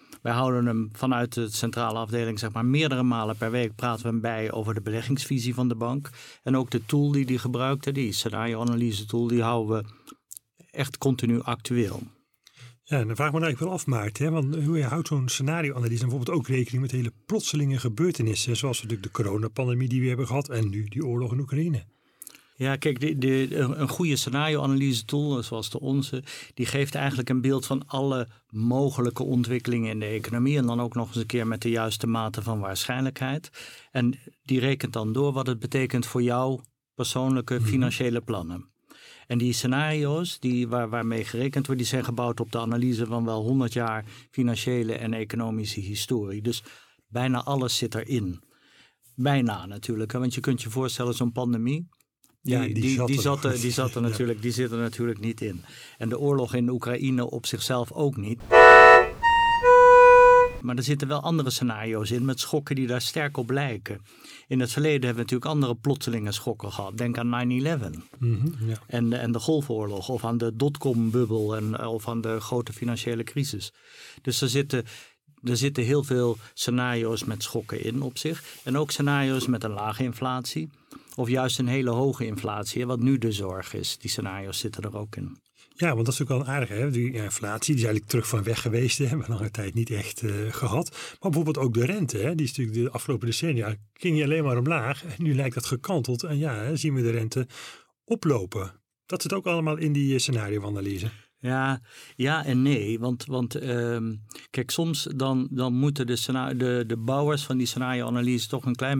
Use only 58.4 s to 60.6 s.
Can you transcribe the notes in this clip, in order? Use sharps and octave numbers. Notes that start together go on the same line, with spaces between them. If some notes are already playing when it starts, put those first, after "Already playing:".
F#4 A4 B4 D5 E5
A#5
B4